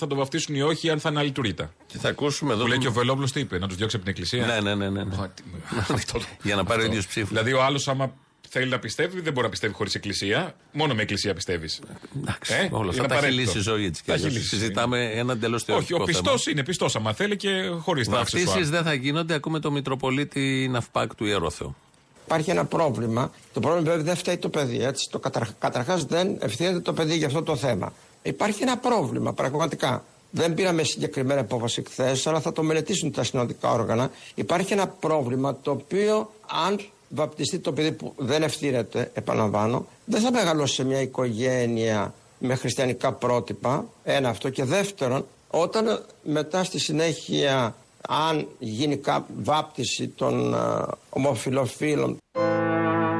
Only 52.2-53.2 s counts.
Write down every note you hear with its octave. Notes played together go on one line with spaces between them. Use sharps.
A2 E3 C5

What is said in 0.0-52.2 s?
θα το βαφτίσουν ή όχι, αν θα είναι άλλη τουρίτα. Και θα ακούσουμε εδώ. Που λέει τον- και ο Βελόπουλος τι είπε, να τους διώξει από την εκκλησία. Ναι, ναι, ναι. ναι, ναι. Α, τι- Αυτό το- Για να πάρει ο αυτό. ίδιος ψήφους. Δηλαδή, ο άλλος, άμα θέλει να πιστεύει, δεν μπορεί να πιστεύει χωρίς εκκλησία. Μόνο με εκκλησία πιστεύεις. Εντάξει, Ε, όλα αυτά είναι τα έχει απαραίτητο. λύσει η ζωή έτσι κι Τα έχει αλλιώς. λύσει. Συζητάμε ένα εντελώς Όχι, θεωρητικό ο θέμα. πιστός είναι πιστός, άμα θέλει και χωρίς τα Βαφτίσεις αξεσουάρ. δεν θα γίνονται. Ακούμε το Μητροπολίτη Ναυπάκ του Ιερό Θεού. Υπάρχει ένα πρόβλημα. Το πρόβλημα βέβαια δεν φταίει το παιδί. Έτσι. Το καταρχ... Καταρχάς δεν ευθύνεται το παιδί για αυτό το θέμα. Υπάρχει ένα πρόβλημα πραγματικά. Δεν πήραμε συγκεκριμένη απόφαση χθες, αλλά θα το μελετήσουν τα συνοδικά όργανα. Υπάρχει ένα πρόβλημα το οποίο, αν βαπτιστεί το παιδί που δεν ευθύνεται, επαναλαμβάνω, δεν θα μεγαλώσει σε μια οικογένεια με χριστιανικά πρότυπα. Ένα αυτό. Και δεύτερον, όταν μετά στη συνέχεια αν γίνει κά- βάπτιση των ε, ομοφιλοφίλων,